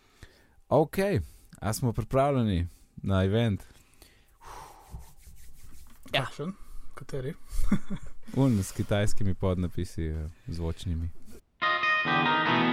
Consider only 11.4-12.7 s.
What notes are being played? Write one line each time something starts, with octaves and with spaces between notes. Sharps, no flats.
F4 D#5
D#5
E2 D3 G4
D#4 A#4
B2 E3 A3 B3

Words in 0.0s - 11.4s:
Ok, a smo pripravljeni na event? Ja. Kakšen? Kateri? Un s kitajskimi podnapisi, eh, zvočnimi.